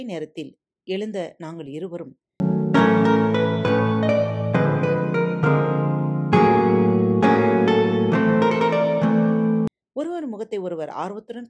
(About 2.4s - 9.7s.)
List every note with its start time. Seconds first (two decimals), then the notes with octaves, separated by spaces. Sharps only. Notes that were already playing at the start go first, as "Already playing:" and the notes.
Already playing: D#3 F#3 A3 C#4
2.74 A2 E3 A3 C#4 A#4
3.05 A#4
3.34 B4
3.65 A2 E3 A3 C#4 B4
4.03 D#5
4.09 D5
4.54 D3 F3 G#3 C4 B4
4.83 B4
5.14 A#4
5.43 D3 F3 G#3 C4 A#4
6.33 A2 F#3 A#3 C#4 G#4
7.22 A2 F#3 A#3 C#4 G#4
7.68 A4
8.12 E3 A3 C4
8.42 A#4
8.51 A4
8.61 A#4
8.72 D5
9.02 E3 A3 C4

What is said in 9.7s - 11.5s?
ஒருவர் முகத்தை ஒருவர் ஆர்வத்துடன்